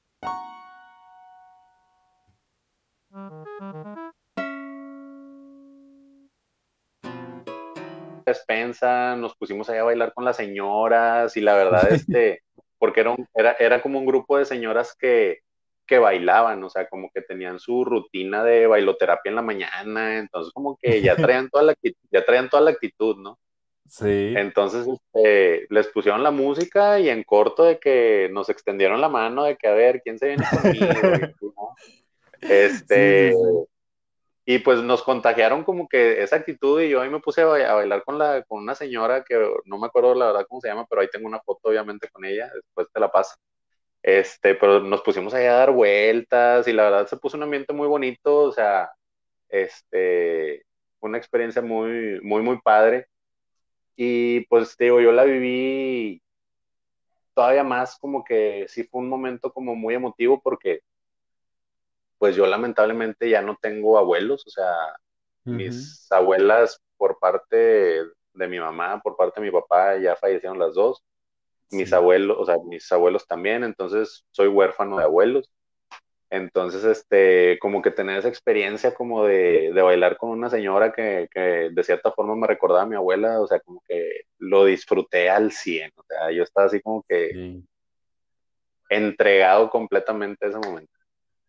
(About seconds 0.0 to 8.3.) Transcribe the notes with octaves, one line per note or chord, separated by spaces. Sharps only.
F#5 A#5 C#6
G3
D#3
G#4
G3
D#3
G#3
E4
C#4 E5
G2 B2 F3 C4 F4
E4 G#4 B4 C#5
D#3 F3 F#3 D#4 E4 F#4